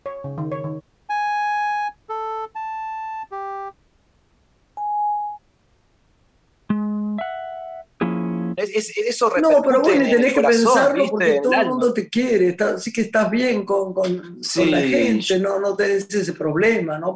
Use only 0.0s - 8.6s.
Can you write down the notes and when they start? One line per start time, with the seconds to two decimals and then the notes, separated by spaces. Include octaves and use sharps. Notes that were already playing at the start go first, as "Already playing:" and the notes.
0.06 C#5
0.24 C#3
0.38 D#3
0.52 C#5
0.64 D#3
1.09 G#5
2.09 A4
2.55 A5
3.32 G4
4.77 G#5
6.70 G#3
7.18 E5 F#5
8.01 F3 A#3 C#4 E4 G#4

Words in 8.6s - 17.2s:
Es, eso No, pero vos tenés que pensarlo porque todo el mundo te quiere. sí que estás bien con, la gente, no, no tenés ese problema, ¿no?